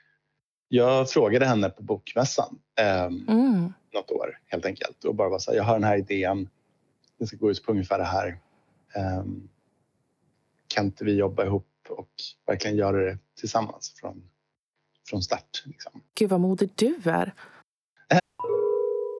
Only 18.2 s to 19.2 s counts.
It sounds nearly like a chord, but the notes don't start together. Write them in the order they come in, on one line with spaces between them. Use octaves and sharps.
B5 A#4 G#4 B4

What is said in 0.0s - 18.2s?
jag frågade henne på bokmässan ehm, Mm. något år helt enkelt och bara var så här, jag har den här idén. Det ska gå ut på ungefär det här. Ehm, kan inte vi jobba ihop och verkligen göra det tillsammans från, från start? Liksom. Gud vad modig du är.